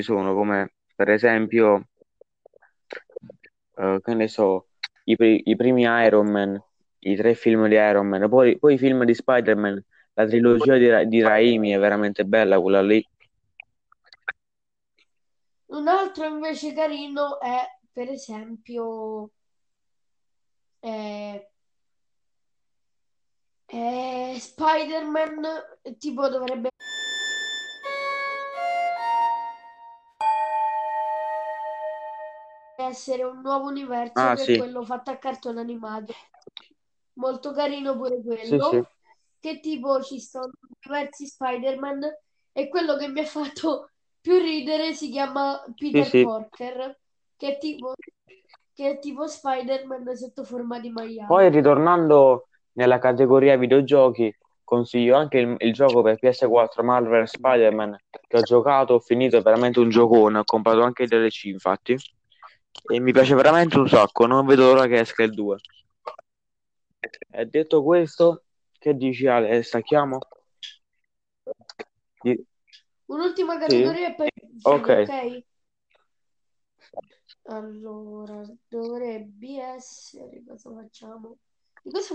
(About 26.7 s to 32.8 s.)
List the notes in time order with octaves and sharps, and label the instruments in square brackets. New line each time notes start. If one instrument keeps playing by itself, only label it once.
[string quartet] A6
C#5
F5
A#5
[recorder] D#5 [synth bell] A5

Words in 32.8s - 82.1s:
essere un nuovo universo Ah, che è sì, quello fatto a cartone animato. Molto carino pure sì, sì, quello. Che tipo ci sono diversi Spider-Man e quello che mi ha fatto più ridere si chiama sì, Peter sì. Porker, che è tipo, che è tipo Spider-Man sotto forma di Poi maiale. ritornando nella categoria videogiochi, consiglio anche il, il gioco per PS4 Marvel Spider-Man che ho giocato, ho finito, è veramente un giocone, ho comprato anche il DLC infatti e mi piace veramente un sacco, non vedo l'ora che esca il 2. E detto questo, che dici Ale, stacchiamo? Un'ultima Sì? categoria e poi Ok, ok? Allora, dovrebbe essere, cosa facciamo? Di cosa